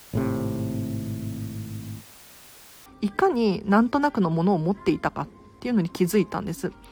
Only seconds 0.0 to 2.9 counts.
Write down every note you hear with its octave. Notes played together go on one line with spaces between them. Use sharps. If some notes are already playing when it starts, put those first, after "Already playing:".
G#1 A2 C3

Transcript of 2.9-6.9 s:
いかになんとなくのものを持っていたかっていうのに気づいたんです。